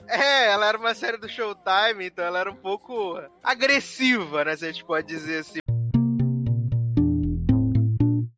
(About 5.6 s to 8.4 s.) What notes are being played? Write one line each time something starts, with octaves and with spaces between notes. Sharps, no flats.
A#2
C3 A#3
C3
A#2
A#2
E2 D4
E1
A2 C4
A2
A#2 D4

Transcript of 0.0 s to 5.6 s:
É, ela era uma série do Showtime, então ela era um pouco agressiva, né? Se a gente pode dizer assim.